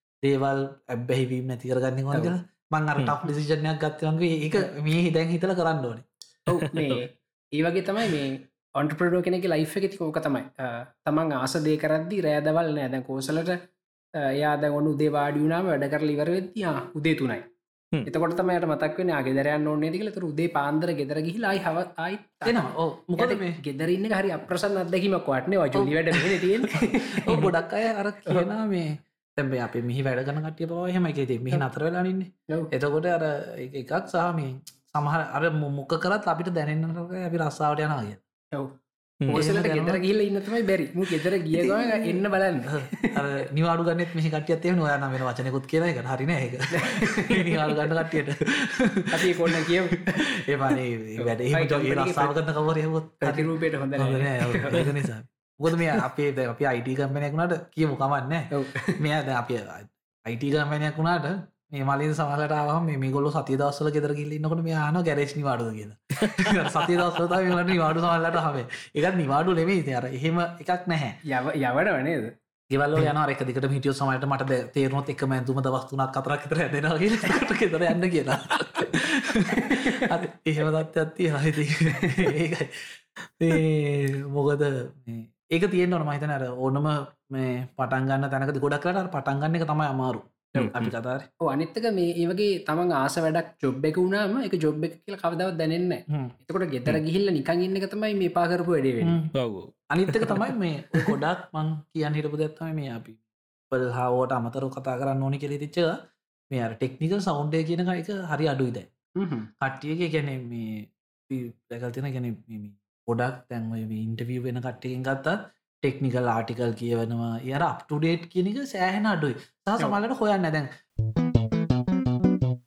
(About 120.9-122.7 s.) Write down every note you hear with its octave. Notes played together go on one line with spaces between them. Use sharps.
A2
E3 B3
A2
E3 A3
B2
F#3 C4
B2
F#3 B3 D4
B2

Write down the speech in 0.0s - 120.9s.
දේවල් ඇබ්බැහිවීම නැතිකරගන්න වන්ගල මං අර ටක් ඩිසිජනයක් ගත්තවන්ගේ එක මේ හිදැන් හිතල කරන්න ඕනේ. මේ ඒ වගේ තමයි මේ ඔන්ටප්‍රඩෝ කෙනෙක ලයිෆ් එකති ඕක තමයි. තමන් ආස දේ කරද්දි රෑදවල් නෑ. දැන් කෝසලට යාද ඔන්න උදේ වාඩියුනාම වැඩ කර ලිවර වෙද්දියා උදේ තුනයි. එතකොට තමයට මතක් වෙන ගෙදරයන්න ඕන්නේ දිකල තුර උදේ පාන්දර ගෙදර ගිහිලායි හව අයි ඕ මොකද මේ? ගෙදරන්න හරි අප්‍රසන් අදකිමක් වටනේ. වජලි වැඩ තියෙන ගොඩක් අය අර කියන මේ. තැබේ අප මෙහි වැඩ ගන කටිය පව හෙම එකති මෙහි නතර වෙලානින්නේ. එතකොට අර එක- එකක් සහ මේ සමහර අර මොක කරත් අපිට දැනන්න අපි රස්සාාවට යනාග ඔව්. ඕසලට ගෙදර ගිල්ල ඉන්න තමයි බැරි. මු ගෙදර ගිය එන්න බලන්න. නිවාඩු ගන්නෙත් මෙහි කටියත්තේ නොයන වෙන වචනකුත් කියන එක හරින එක නිවාඩු ගන්න කට්ටියට. අපි කොන්න කියව ඒ වැඩ රස්සාාව කරන්න කවරයහොත් ප්‍රතිරූපයට හොඳ නිසා. ගොද මේ අපේ ද අපි අයිට කම්පනයකුණට කියමු කමන්න. මෙය ද අප අයිට කම්පනයක් වුණාට මේ මලින් සමහලටාව මේ ගොල්ල සති දවස්සල ගෙදර කිල්ල නොකට මේ ආන ගැරේශ් නිවාඩු කියන සති දවස්ලතා මට නිවාඩු සමල්ලට හම එකත් නිවාඩු නෙමේ අර එහෙම එකක් නැහැ. යව යවට වනේද ගෙවල්ල යන එක දිකට හිටියෝ සමට මට තේරුණොත් එක මැතුම දවස්තුනක් කතරක් තර ඇදෙන ගෙතර යන්න කියලා. එහෙම දත්ත ඇත්ති හහිති ඒකයි. මොකද ඒක තියෙන් ඕන. මහිතන අර ඕනම මේ පටන්ගන්න තැනක ගොඩක් කරට පටන්ගන්න එක තමයි අමාරු අපි කතාර අනිත්තක මේ ඒවගේ තමන් ආස වැඩක් ජොබ් එක වුණාම එක ජොබ් එක කියල කවදවත් දැනන්න එතකොට ගෙතර ගිහිල්ල නිකන් ඉන්න එක තමයි මේ පාකරපු වැඩේ ඔව් අනිත්තක තමයි මේ ගොඩක් මං කියන්න හිටපු දැත්තම මේ අපි පල් හාවට අමතර කතා කරන්න ඕනි කෙරෙ තිච්ච මේ අර ටෙක්නිකල් සෞන්්ඩය කියන එක හරි අඩුයිද කට්ටියගේ ගැන මේ දැකල්තින ගැන ගොඩක් තැන්ව ඉන්ටවිය වෙන කට්ටකින් ගත්තා ටෙක්නිකල් ආටිකල් කියවනවා. යට අප්ටුඩේට් කියනක සෑහෙන අඩුයි. සහ සමල්ලට හොයන්න දැන්